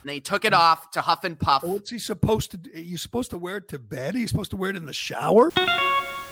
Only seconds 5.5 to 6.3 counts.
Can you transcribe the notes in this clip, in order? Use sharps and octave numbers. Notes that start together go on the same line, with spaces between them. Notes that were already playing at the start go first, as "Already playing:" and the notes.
F#4
F5
C#5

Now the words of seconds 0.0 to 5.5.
And then he took it off to huff and puff. What's he supposed to do? Are you supposed to wear it to bed? Are you supposed to wear it in the shower?